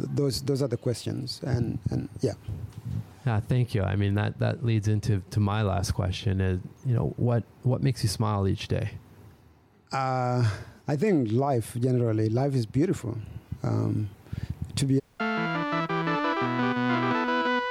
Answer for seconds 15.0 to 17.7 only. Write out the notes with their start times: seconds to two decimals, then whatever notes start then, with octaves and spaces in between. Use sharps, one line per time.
15.20 A3 F5
15.37 E3
15.55 D4
15.72 E3 E5
15.89 E3 G4
16.07 D4 A4
16.24 E4 B4
16.37 G4
16.41 B2
16.59 B3 G4
16.76 B2
16.89 E4 F4
17.02 G4
17.11 B3 A4
17.28 E4 B4
17.45 B3